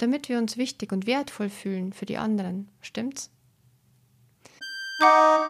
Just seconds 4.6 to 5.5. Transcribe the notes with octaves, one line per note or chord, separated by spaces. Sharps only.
G6
D#4 F#5 D6 G6